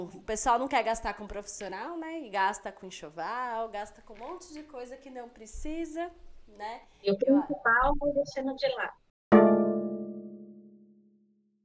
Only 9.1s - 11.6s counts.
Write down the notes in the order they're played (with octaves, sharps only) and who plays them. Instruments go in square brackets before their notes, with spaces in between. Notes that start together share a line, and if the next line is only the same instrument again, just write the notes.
[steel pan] G#3 A3 F4 D5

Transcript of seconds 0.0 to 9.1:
O pessoal não quer gastar com profissional, né? E gasta com enxoval, gasta com um monte de coisa que não precisa, né? E o principal Eu... deixando de lado.